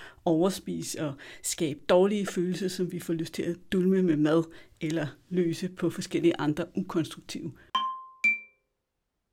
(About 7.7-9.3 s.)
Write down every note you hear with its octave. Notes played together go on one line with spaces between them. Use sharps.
C6
D7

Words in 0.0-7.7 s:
overspise og skabe dårlige følelser, som vi får lyst til at dulme med mad eller løse på forskellige andre ukonstruktive